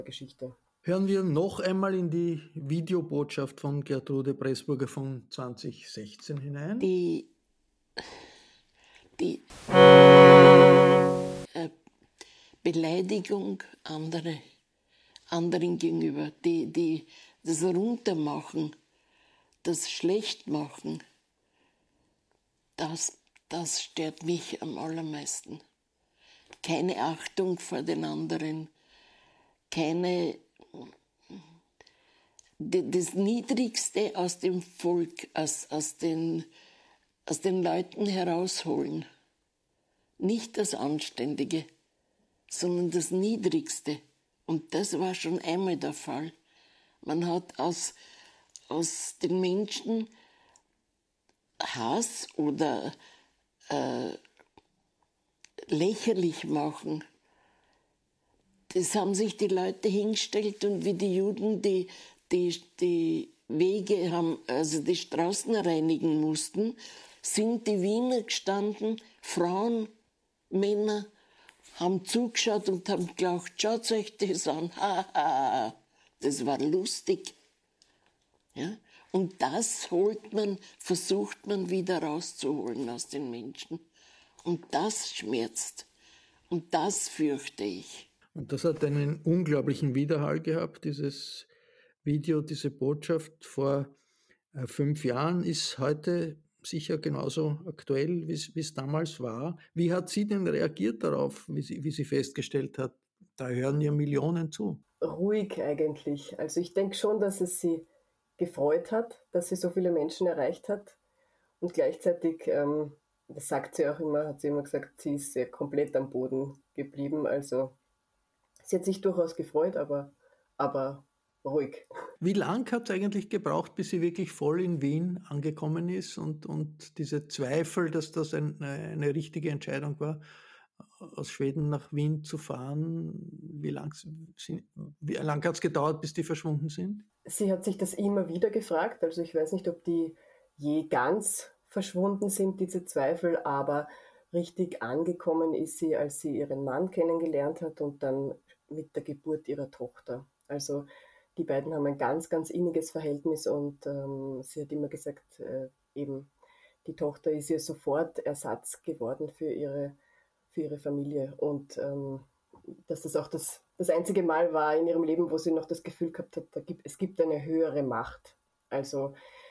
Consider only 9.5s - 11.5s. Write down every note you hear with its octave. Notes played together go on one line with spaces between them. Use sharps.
C#3 F#3 B4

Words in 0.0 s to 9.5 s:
Geschichte. Hören wir noch einmal in die Videobotschaft von Gertrude Pressburger von 2016 hinein. Die, die